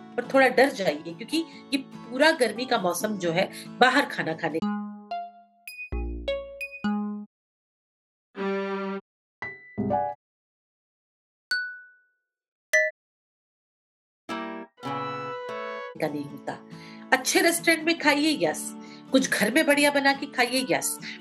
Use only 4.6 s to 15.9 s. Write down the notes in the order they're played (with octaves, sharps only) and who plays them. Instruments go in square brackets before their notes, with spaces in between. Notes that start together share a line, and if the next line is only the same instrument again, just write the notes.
[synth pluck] G#3
F5
D#7
A#1
C#5
D#7
G#3
[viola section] G3
[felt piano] B6
C2 G#2
D5 F#5 G#5
[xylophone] F#6
D#5 A6 B6
[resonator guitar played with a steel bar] G3 A#3 E4
[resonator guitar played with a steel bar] A#2 C#3 B3 [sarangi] B4 [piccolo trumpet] E6
[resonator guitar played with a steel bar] A3 [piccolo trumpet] C#5